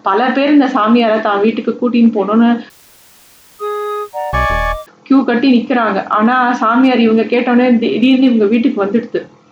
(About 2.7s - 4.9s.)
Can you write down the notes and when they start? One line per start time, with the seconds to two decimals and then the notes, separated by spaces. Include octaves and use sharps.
3.61 G#4 D#6
4.13 D5 F#5 A#5
4.33 B1 D5 D#5 G#5 C#6 D6
4.50 D#1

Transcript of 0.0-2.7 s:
பல பேர் இந்த சாமியாரை தான் வீட்டுக்கு கூட்டின்னு போகணும்னு